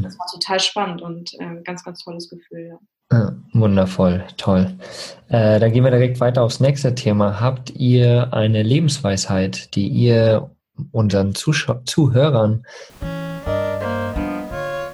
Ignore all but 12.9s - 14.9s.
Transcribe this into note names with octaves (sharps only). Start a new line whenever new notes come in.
E3 C#4
G2 D4 A#4 D#5
A#3 C5
F3 G3 B3 D4
D3 F4 C#5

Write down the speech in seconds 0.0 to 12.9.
Das war total spannend und äh, ganz, ganz tolles Gefühl. Ja. Ja, wundervoll, toll. Äh, dann gehen wir direkt weiter aufs nächste Thema. Habt ihr eine Lebensweisheit, die ihr unseren Zuschau Zuhörern